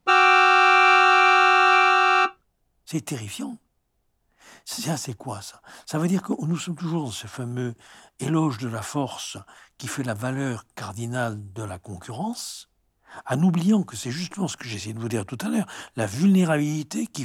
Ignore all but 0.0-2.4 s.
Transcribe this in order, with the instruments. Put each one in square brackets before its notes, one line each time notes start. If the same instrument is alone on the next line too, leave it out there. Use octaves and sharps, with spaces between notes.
[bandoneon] F#4 G5 D6 E6 F6